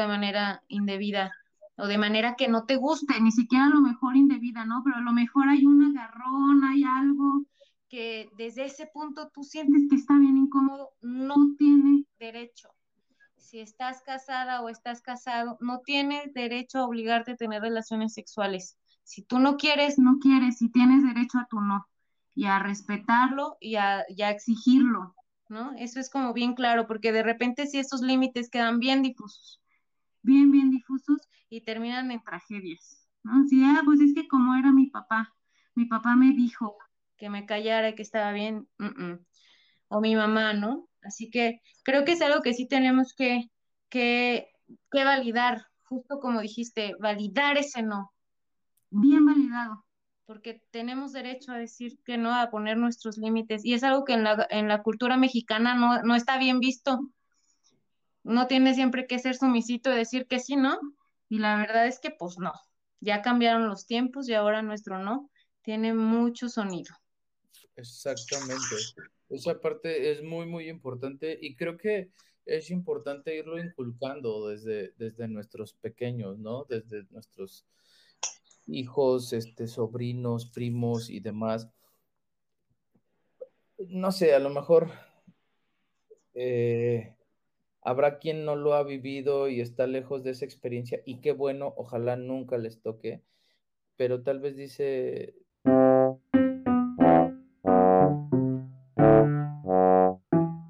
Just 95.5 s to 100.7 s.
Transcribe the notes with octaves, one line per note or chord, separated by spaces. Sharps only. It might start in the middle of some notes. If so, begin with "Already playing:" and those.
C3 C4
C4
B3
E2 C4
F#2 B3
D3
C3
A2 D3
F#2
E3